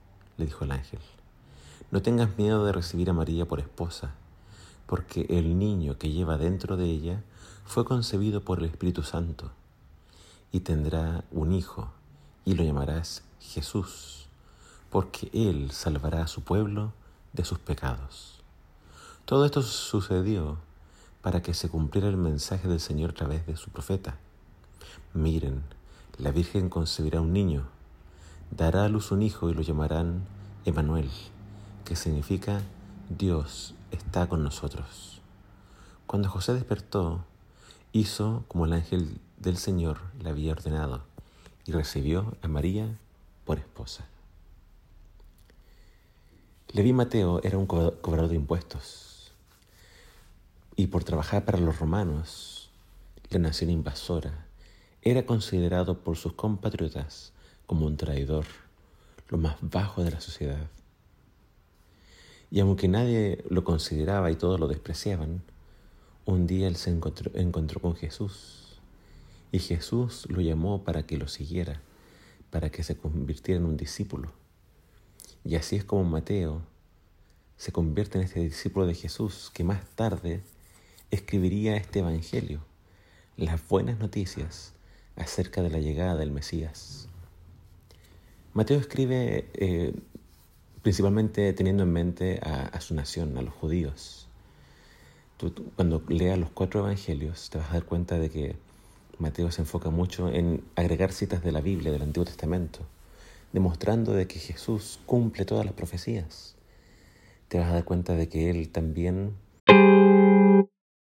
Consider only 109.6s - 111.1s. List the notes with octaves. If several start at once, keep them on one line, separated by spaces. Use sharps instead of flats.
G3 G4 G#4 C5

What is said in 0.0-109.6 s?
le dijo el ángel, no tengas miedo de recibir a María por esposa, porque el niño que lleva dentro de ella fue concebido por el Espíritu Santo, y tendrá un hijo y lo llamarás Jesús, porque Él salvará a su pueblo de sus pecados. Todo esto sucedió para que se cumpliera el mensaje del Señor a través de su profeta. Miren, la Virgen concebirá un niño, dará a luz un hijo y lo llamarán Emanuel, que significa Dios está con nosotros. Cuando José despertó, hizo como el ángel del Señor le había ordenado y recibió a María por esposa. Leví Mateo era un cobrador de impuestos y por trabajar para los romanos, la nación invasora, era considerado por sus compatriotas como un traidor, lo más bajo de la sociedad. Y aunque nadie lo consideraba y todos lo despreciaban, un día él se encontró, encontró con Jesús y Jesús lo llamó para que lo siguiera, para que se convirtiera en un discípulo. Y así es como Mateo se convierte en este discípulo de Jesús que más tarde escribiría este Evangelio, las buenas noticias acerca de la llegada del Mesías. Mateo escribe eh, principalmente teniendo en mente a, su nación, a los judíos. cuando leas los cuatro evangelios te vas a dar cuenta de que Mateo se enfoca mucho en agregar citas de la Biblia, del Antiguo Testamento, demostrando de que Jesús cumple todas las profecías. Te vas a dar cuenta de que él también